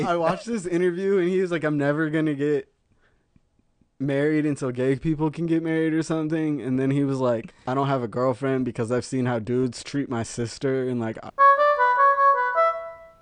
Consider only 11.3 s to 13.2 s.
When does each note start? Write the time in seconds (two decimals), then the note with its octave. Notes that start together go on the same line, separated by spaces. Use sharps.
11.39 C#5
11.58 D5
11.78 B4
11.98 C#5
12.17 C#5
12.36 B4
12.56 E5